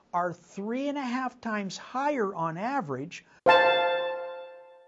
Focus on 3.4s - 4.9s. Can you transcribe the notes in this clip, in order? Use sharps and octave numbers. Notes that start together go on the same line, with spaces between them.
C5 F5 A5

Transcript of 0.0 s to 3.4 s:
are three and a half times higher on average